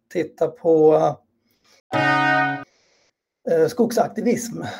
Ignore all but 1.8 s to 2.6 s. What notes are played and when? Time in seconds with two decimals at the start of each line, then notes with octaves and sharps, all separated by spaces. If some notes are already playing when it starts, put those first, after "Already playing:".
1.93 C#3 D#4 F#5